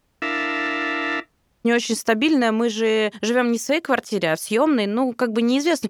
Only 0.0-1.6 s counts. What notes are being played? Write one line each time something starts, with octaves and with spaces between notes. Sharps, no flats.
D4 E4 A#4 E5 F5 A5